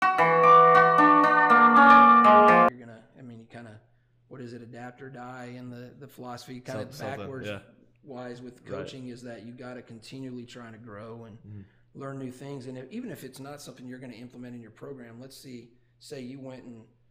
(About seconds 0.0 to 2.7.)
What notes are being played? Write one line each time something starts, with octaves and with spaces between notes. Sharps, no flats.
F#4
E3
D6
F#4
D4
D4
A#3
C#4
D5
G#3
F3